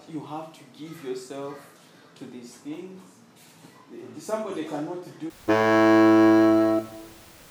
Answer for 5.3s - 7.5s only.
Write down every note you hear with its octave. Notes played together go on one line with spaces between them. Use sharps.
A2 E4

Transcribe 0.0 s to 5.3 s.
You have to give yourself to these things. Somebody cannot do